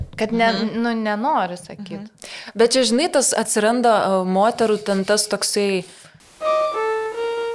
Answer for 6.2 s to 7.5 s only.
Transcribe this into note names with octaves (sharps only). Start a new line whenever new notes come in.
D#5 D6
A4
A#4